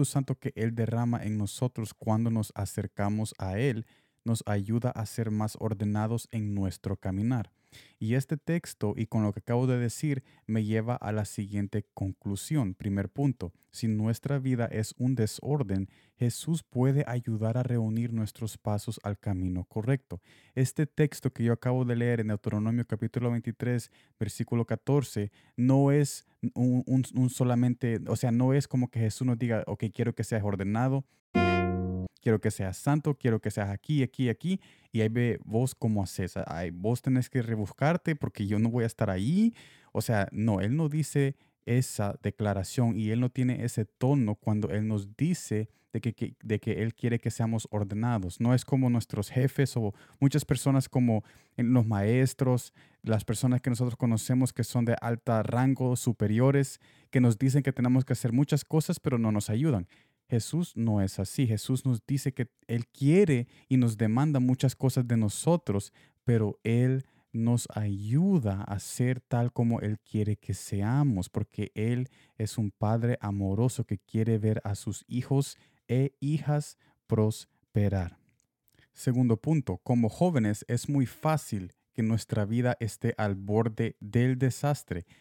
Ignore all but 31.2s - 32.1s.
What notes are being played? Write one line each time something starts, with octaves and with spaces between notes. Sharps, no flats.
F#2 F4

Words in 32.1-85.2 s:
quiero que seas santo, quiero que seas aquí, aquí, aquí, y ahí ve vos cómo haces, ahí vos tenés que rebuscarte porque yo no voy a estar ahí, o sea, no, Él no dice esa declaración y Él no tiene ese tono cuando Él nos dice de que, de que Él quiere que seamos ordenados. No es como nuestros jefes o muchas personas como los maestros, las personas que nosotros conocemos que son de alta rango, superiores, que nos dicen que tenemos que hacer muchas cosas pero no nos ayudan. Jesús no es así. Jesús nos dice que Él quiere y nos demanda muchas cosas de nosotros, pero Él nos ayuda a ser tal como Él quiere que seamos, porque Él es un Padre amoroso que quiere ver a sus hijos e hijas prosperar. Segundo punto, como jóvenes es muy fácil que nuestra vida esté al borde del desastre.